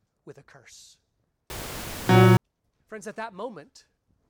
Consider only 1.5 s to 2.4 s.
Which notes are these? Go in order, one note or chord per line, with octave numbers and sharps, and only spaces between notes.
A#2 F#3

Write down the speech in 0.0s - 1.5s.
with a curse.